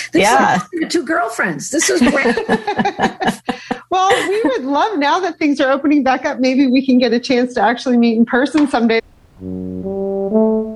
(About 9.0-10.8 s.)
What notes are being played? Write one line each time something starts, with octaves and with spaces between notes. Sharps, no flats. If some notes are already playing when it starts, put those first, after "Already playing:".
F#2
G3
A3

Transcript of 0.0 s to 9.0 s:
This Yeah. is like two girlfriends. This is great. Well, we would love now that things are opening back up. Maybe we can get a chance to actually meet in person someday.